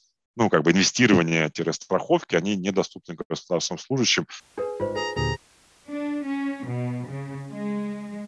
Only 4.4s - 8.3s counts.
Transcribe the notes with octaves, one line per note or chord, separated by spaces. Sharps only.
D4 G#4 B4
G#1 F4 B4 C5
G#4 B4 A#5
D#2 A#2 D3 G4 G#4 A#5
D4
C#4
B2
C#3
G#3